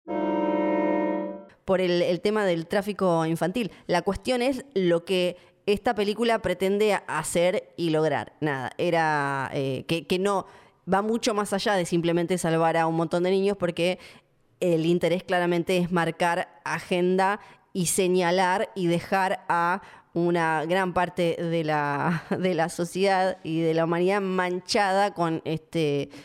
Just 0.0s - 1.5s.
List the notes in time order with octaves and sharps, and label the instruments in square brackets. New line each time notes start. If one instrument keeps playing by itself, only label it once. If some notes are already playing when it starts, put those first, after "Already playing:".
[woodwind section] D2 F3 G3 A3 D#4 E4